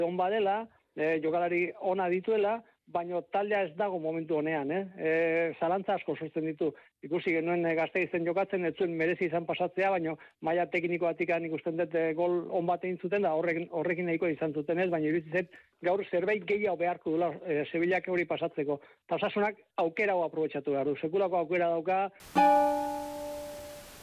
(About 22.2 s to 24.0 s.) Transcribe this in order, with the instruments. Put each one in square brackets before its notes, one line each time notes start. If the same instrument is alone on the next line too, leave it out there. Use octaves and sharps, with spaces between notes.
[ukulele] D4 D5 G#5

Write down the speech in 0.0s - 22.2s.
hon badela, e, jokalari ona dituela, baino taldea ez dago momentu honean, eh? E, zalantza asko sortzen ditu. Ikusi genuen e, gazte izen jokatzen, ez zuen merezi izan pasatzea, baino maila teknikoatik ikusten dut e, gol on bat egin zuten, da horrekin, horrekin nahiko izan zuten ez, baina iruditzen gaur zerbait gehiago beharko dula e, Sevillak hori pasatzeko. Tasasunak aukera hau aprobetsatu behar du. Sekulako aukera dauka,